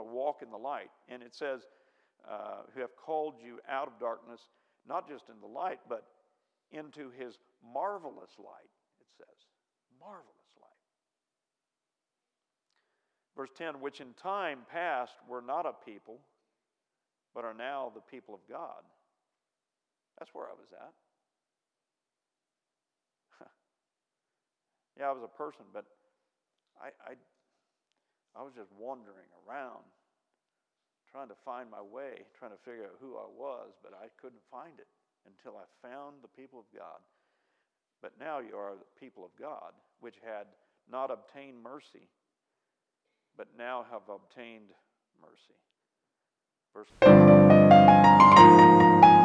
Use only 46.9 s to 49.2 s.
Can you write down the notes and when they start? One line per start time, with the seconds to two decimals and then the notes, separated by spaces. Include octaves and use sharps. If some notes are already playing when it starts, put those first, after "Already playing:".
47.02 C5
47.05 G2 D3 F3 C4 D5
47.27 D5
47.50 D#5
47.71 F5
47.88 G#5
48.04 A#5
48.20 C6
48.32 C6
48.36 G#2 F3 A#3 A#5
48.59 A#5
48.80 A#5
49.03 G#5